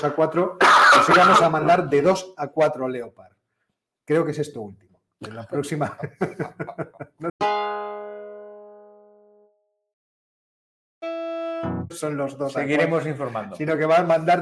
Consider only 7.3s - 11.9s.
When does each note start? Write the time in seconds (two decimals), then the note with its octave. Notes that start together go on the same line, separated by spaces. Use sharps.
7.41 G#3 B4 F5
11.03 E4
11.63 F#2 B2 E3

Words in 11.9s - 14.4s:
son los dos. Seguiremos informando. Sino que van a mandar